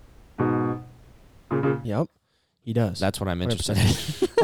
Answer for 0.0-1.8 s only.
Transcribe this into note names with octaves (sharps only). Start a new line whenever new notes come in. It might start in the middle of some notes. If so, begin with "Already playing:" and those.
G#2 B2
A#2 C#3
A#2 C#3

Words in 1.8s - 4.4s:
yep, he does. That's what I'm interested in.